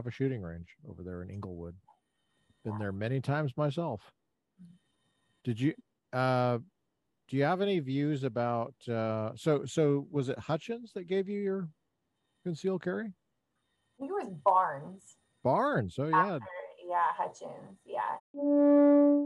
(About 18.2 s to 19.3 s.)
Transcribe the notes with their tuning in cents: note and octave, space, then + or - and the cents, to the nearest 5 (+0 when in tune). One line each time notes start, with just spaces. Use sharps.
D4 -30